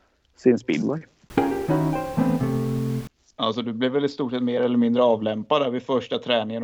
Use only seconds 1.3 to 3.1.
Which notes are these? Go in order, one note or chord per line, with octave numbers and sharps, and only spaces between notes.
C#4 F4 G#4 A#4 G5
G4
D#3 C#4 D#4 E4 F#4
C5 G5
E3 A3 B3 C4 D4
C3 A3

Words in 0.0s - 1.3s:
sin speedway.